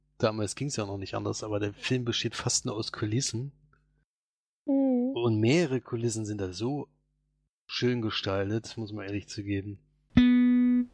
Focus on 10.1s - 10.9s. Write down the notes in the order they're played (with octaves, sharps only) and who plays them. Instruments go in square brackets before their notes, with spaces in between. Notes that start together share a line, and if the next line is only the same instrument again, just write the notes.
[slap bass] B3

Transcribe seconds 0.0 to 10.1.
damals ging es ja noch nicht anders, aber der Film besteht fast nur aus Kulissen. Mhm. Und mehrere Kulissen sind da so schön gestaltet, muss man ehrlich zugeben,